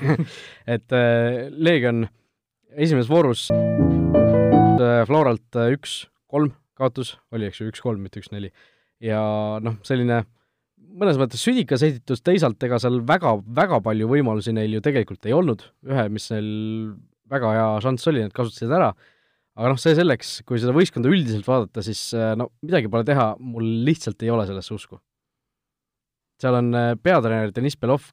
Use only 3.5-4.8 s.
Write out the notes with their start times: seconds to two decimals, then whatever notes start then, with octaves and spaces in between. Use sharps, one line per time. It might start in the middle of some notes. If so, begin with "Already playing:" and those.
Already playing: A2 E3 D5
3.78 E2 C#3 E3
4.14 A2 E3 D5
4.33 B4
4.52 A2 E3 F#5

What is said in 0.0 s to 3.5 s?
ju, et äh, Leegion esimeses voorus